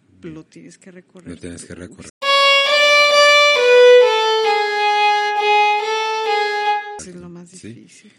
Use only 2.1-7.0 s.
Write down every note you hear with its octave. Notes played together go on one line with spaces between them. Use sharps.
C#5
D5
D5
B4
A4
G#4
G#4
A4
G#4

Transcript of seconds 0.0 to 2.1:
lo tienes que recorrer. Lo tienes que recorrer.